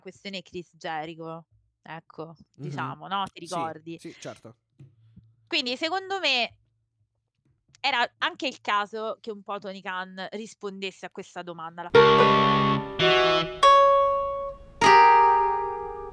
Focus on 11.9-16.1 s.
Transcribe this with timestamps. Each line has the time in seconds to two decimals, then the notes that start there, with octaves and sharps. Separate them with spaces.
11.95 C#2 G4 A#4 A5 C#6
12.18 G3 B4
13.00 E3 F#4 D#5
13.63 C#5
14.81 G4 G#4 A#4